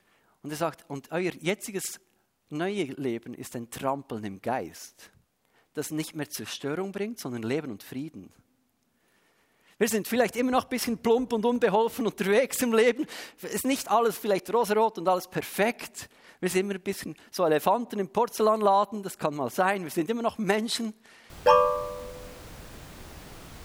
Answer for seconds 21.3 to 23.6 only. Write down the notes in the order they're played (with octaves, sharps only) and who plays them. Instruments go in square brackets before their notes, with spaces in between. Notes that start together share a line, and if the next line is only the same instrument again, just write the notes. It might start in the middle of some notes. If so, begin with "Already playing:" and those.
[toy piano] B4 D5 A5 B5 C#6 D6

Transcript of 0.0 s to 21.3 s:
Und er sagt, und euer jetziges neue Leben ist ein Trampeln im Geist das nicht mehr Zerstörung bringt, sondern Leben und Frieden. Wir sind vielleicht immer noch ein bisschen plump und unbeholfen unterwegs im Leben. Es ist nicht alles vielleicht rosarot und alles perfekt. Wir sind immer ein bisschen so Elefanten im Porzellanladen, das kann mal sein. Wir sind immer noch Menschen.